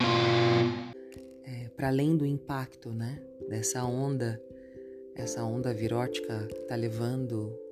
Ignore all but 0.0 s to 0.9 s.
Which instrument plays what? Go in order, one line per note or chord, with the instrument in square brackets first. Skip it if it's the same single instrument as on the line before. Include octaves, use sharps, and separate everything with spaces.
[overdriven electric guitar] B2 F4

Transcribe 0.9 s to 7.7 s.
é, para além do impacto, né, dessa onda, essa onda virótica está levando